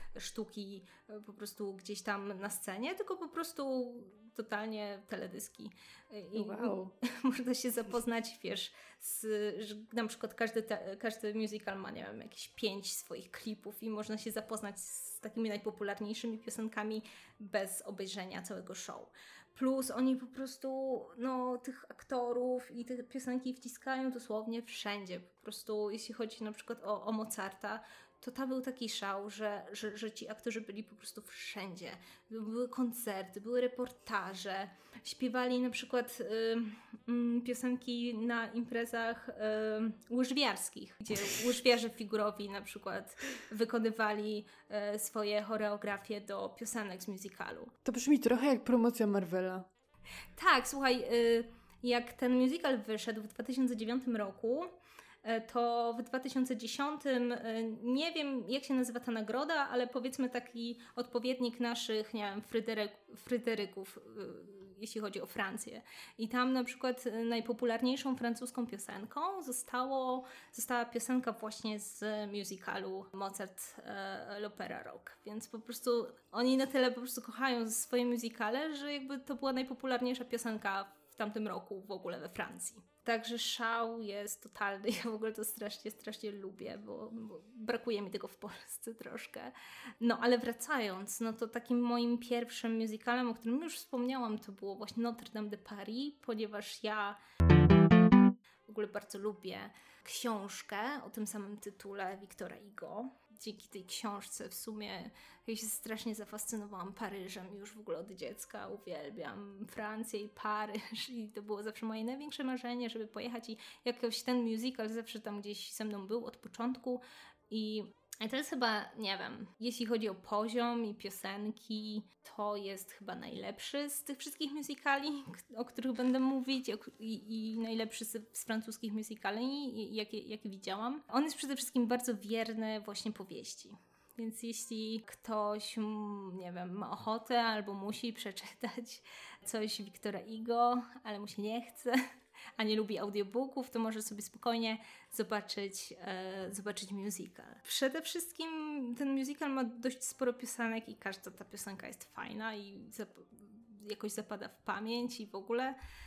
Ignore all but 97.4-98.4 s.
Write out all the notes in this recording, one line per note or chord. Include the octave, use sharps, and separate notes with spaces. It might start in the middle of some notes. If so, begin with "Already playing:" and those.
Already playing: E2
D3 F3
E3 G3
F3 A3
G3 B3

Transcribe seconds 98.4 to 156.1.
w ogóle bardzo lubię książkę o tym samym tytule Wiktora Igo dzięki tej książce w sumie ja się strasznie zafascynowałam Paryżem już w ogóle od dziecka. Uwielbiam Francję i Paryż i to było zawsze moje największe marzenie, żeby pojechać i jakoś ten musical zawsze tam gdzieś ze mną był od początku i i to jest chyba, nie wiem, jeśli chodzi o poziom i piosenki, to jest chyba najlepszy z tych wszystkich musicali, o których będę mówić i, i najlepszy z, z, francuskich musicali, jakie, jakie widziałam. On jest przede wszystkim bardzo wierny właśnie powieści. Więc jeśli ktoś, nie wiem, ma ochotę albo musi przeczytać coś Wiktora Igo, ale mu się nie chce, a nie lubi audiobooków, to może sobie spokojnie zobaczyć, e, zobaczyć musical. Przede wszystkim ten musical ma dość sporo piosenek i każda ta piosenka jest fajna i zap jakoś zapada w pamięć i w ogóle,